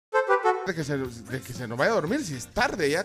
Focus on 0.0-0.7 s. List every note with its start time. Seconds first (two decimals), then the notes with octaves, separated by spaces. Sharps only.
0.14 A4 C5
0.29 G4 B4
0.44 F#4 A4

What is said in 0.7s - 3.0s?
de que, se, de que se nos vaya a dormir, si es tarde, ya